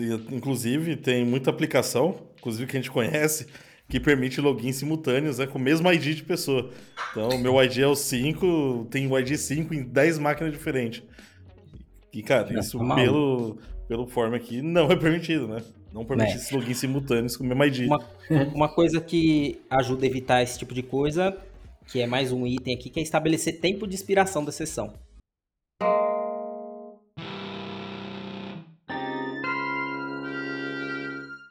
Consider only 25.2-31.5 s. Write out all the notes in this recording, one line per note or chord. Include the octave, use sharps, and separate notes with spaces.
G#3 A#3
E3 G3
C#2 C4 D#4 G4 A6
C5 B5 C6 F6
G4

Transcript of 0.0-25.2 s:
inclusive tem muita aplicação, inclusive que a gente conhece, que permite login simultâneos, né, com o mesmo ID de pessoa. Então, o meu ID é o 5, tem o ID 5 em 10 máquinas diferentes. E, cara, é, isso tá pelo, pelo forma aqui não é permitido, né? Não permite é. esses logins simultâneos com o mesmo ID. Uma, uma coisa que ajuda a evitar esse tipo de coisa que é mais um item aqui, que é estabelecer tempo de expiração da sessão.